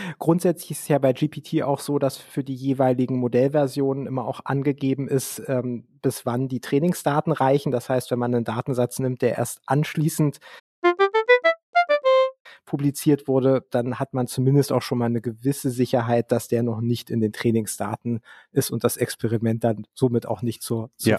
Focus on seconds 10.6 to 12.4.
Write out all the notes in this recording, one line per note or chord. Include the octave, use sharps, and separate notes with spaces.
F4
G4
A4
B4
E5
F5
D5
C5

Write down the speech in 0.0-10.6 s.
grundsätzlich ist es ja bei GPT auch so, dass für die jeweiligen Modellversionen immer auch angegeben ist, ähm, bis wann die Trainingsdaten reichen. Das heißt, wenn man einen Datensatz nimmt, der erst anschließend